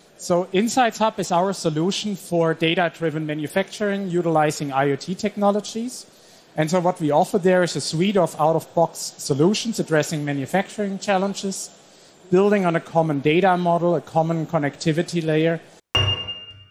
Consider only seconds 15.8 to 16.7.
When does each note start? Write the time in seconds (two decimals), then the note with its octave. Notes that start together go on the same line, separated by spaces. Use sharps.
15.95 F7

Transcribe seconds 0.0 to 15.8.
So Insights Hub is our solution for data-driven manufacturing utilizing IoT technologies. And so what we offer there is a suite of out-of-box solutions addressing manufacturing challenges, building on a common data model, a common connectivity layer,